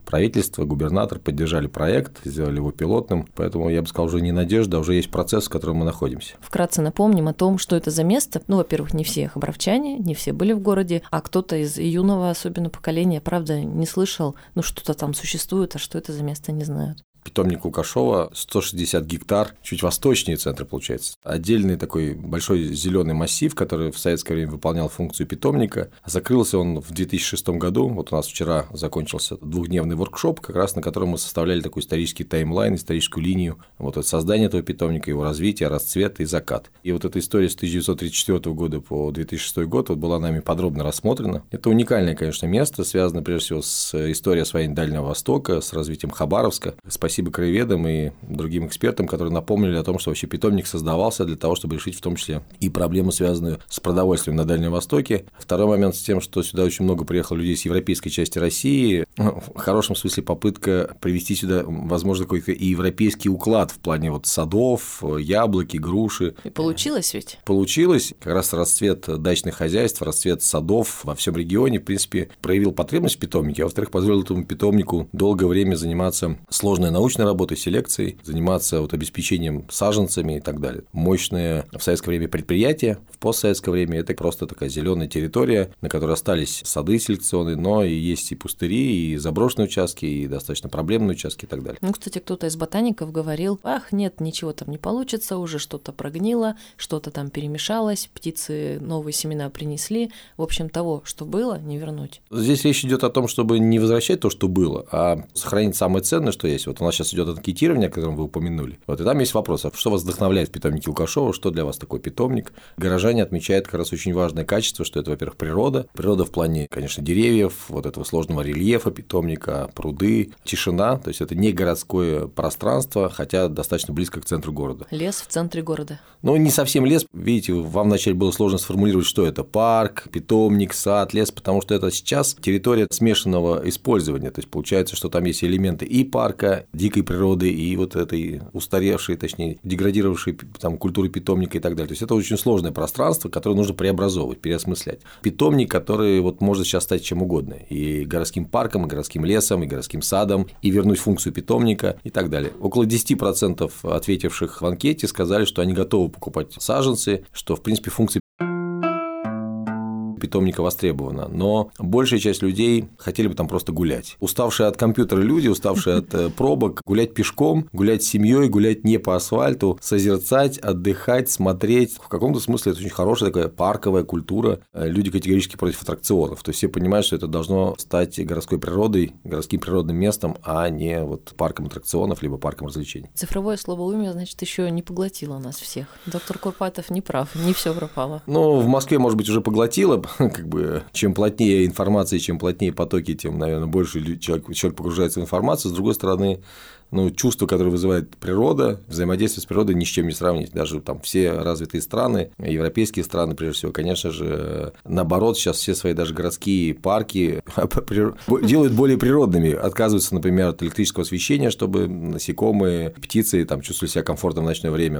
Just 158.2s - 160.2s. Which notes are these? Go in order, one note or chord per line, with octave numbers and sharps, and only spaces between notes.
F3
E4
A2
A2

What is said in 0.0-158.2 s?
Правительство, губернатор поддержали проект, сделали его пилотным, поэтому я бы сказал, уже не надежда, а уже есть процесс, в котором мы находимся. Вкратце напомним о том, что это за место. Ну, во-первых, не все хабаровчане, не все были в городе, а кто-то из юного особенно поколения, правда, не слышал, ну, что-то там существует, а что это за место, не знают питомник Лукашова 160 гектар, чуть восточнее центра получается. Отдельный такой большой зеленый массив, который в советское время выполнял функцию питомника. Закрылся он в 2006 году. Вот у нас вчера закончился двухдневный воркшоп, как раз на котором мы составляли такой исторический таймлайн, историческую линию вот от создания этого питомника, его развития, расцвета и закат. И вот эта история с 1934 года по 2006 год вот была нами подробно рассмотрена. Это уникальное, конечно, место, связано прежде всего с историей освоения Дальнего Востока, с развитием Хабаровска. Спасибо спасибо краеведам и другим экспертам, которые напомнили о том, что вообще питомник создавался для того, чтобы решить в том числе и проблему, связанную с продовольствием на Дальнем Востоке. Второй момент с тем, что сюда очень много приехало людей с европейской части России. В хорошем смысле попытка привести сюда, возможно, какой-то и европейский уклад в плане вот садов, яблоки, груши. И получилось ведь? Получилось. Как раз расцвет дачных хозяйств, расцвет садов во всем регионе, в принципе, проявил потребность в питомнике, а во-вторых, позволил этому питомнику долгое время заниматься сложной научной работой, селекцией, заниматься вот обеспечением саженцами и так далее. Мощное в советское время предприятие, в постсоветское время это просто такая зеленая территория, на которой остались сады селекционные, но и есть и пустыри, и заброшенные участки, и достаточно проблемные участки и так далее. Ну, кстати, кто-то из ботаников говорил, ах, нет, ничего там не получится, уже что-то прогнило, что-то там перемешалось, птицы новые семена принесли, в общем, того, что было, не вернуть. Здесь речь идет о том, чтобы не возвращать то, что было, а сохранить самое ценное, что есть. Вот у нас сейчас идет анкетирование, о котором вы упомянули. Вот и там есть вопрос, а что вас вдохновляет в питомнике Лукашова, что для вас такой питомник? Горожане отмечают как раз очень важное качество, что это, во-первых, природа. Природа в плане, конечно, деревьев, вот этого сложного рельефа питомника, пруды, тишина, то есть это не городское пространство, хотя достаточно близко к центру города. Лес в центре города. Ну, не совсем лес. Видите, вам вначале было сложно сформулировать, что это парк, питомник, сад, лес, потому что это сейчас территория смешанного использования. То есть получается, что там есть элементы и парка, дикой природы и вот этой устаревшей, точнее, деградировавшей там, культуры питомника и так далее. То есть это очень сложное пространство, которое нужно преобразовывать, переосмыслять. Питомник, который вот может сейчас стать чем угодно, и городским парком, и городским лесом, и городским садом, и вернуть функцию питомника и так далее. Около 10% ответивших в анкете сказали, что они готовы покупать саженцы, что, в принципе, функция